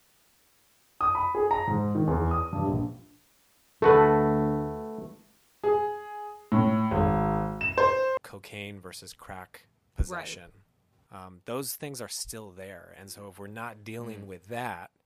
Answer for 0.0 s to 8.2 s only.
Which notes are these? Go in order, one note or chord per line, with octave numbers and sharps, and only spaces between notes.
D#6
B5
G#4
A#5
G#2
D#3
E2
D#6
G2
A#1
D2 A3 F#4 A4 B4
G#4
A2
G#1
E7
C5